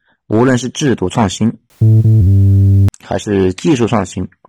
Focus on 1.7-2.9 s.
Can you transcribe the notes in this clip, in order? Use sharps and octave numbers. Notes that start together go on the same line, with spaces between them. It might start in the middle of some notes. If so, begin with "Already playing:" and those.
A2
A2
F2
G2